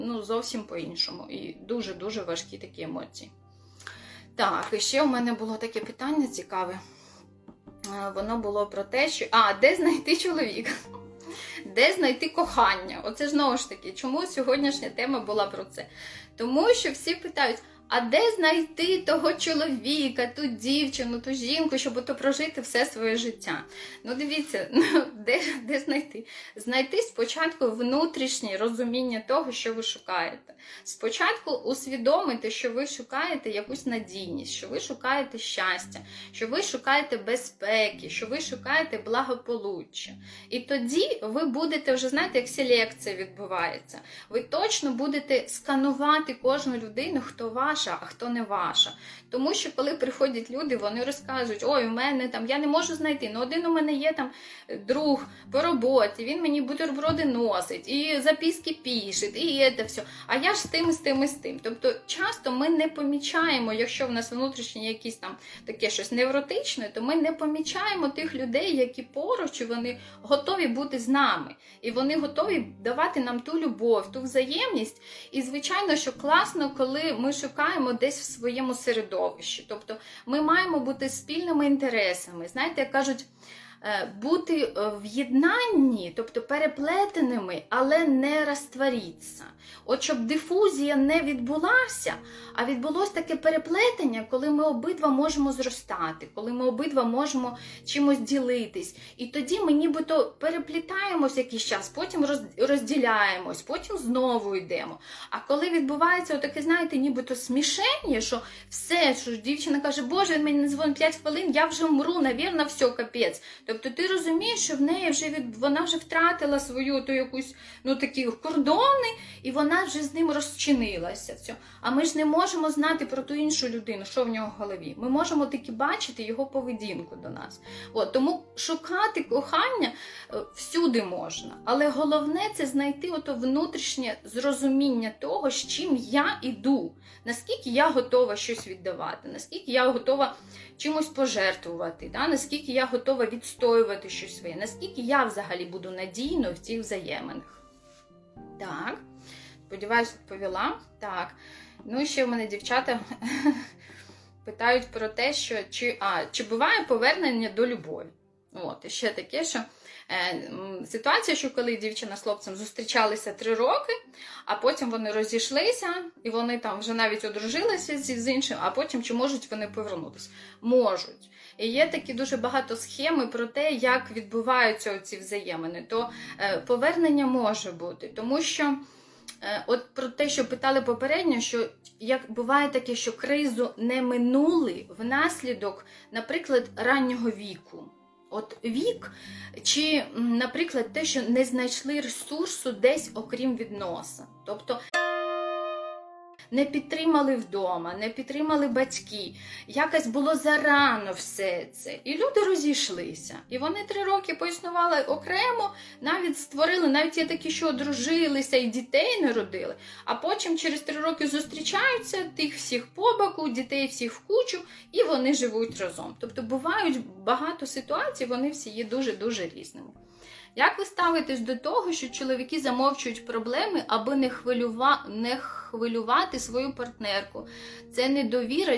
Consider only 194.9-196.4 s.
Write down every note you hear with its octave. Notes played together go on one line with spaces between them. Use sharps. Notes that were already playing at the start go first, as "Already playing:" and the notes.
F4 D#5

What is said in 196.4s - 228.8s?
не підтримали вдома, не підтримали батьки. Якось було зарано все це. І люди розійшлися. І вони три роки поіснували окремо, навіть створили, навіть є такі, що одружилися і дітей не родили. А потім через три роки зустрічаються, тих всіх по боку, дітей всіх в кучу, і вони живуть разом. Тобто бувають багато ситуацій, вони всі є дуже-дуже різними. Як ви ставитесь до того, що чоловіки замовчують проблеми, аби не, хвилюва... не хвилювати свою партнерку? Це недовіра